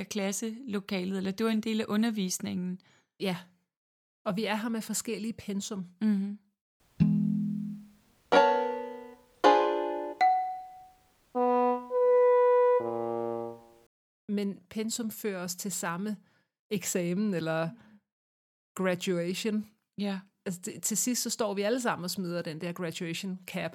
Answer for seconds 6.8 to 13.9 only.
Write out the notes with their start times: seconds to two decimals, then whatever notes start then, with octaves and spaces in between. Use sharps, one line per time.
7.00 E3 G#3 B3
8.32 B3 A#4 C5 C#5 A5
9.44 D4 F4 G#4 B4 C5
10.21 F#5
11.36 B3
11.92 B4
12.80 A#2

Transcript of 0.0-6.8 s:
af klasselokalet, eller det var en del af undervisningen. Ja. Og vi er her med forskellige pensum. Mm-hmm.